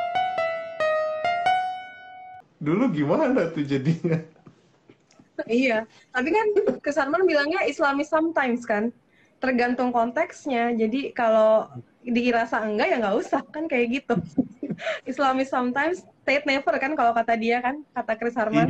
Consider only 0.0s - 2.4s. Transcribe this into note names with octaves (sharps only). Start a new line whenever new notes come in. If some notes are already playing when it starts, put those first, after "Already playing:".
Already playing: E5 F5
F#5
E5
D#5
F5
F#5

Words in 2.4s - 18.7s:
dulu gimana tuh jadinya? Iya, tapi kan Kesarman bilangnya Islami sometimes kan, tergantung konteksnya. Jadi kalau dirasa enggak ya nggak usah kan kayak gitu. Islami sometimes, state never kan kalau kata dia kan, kata Chris Harman.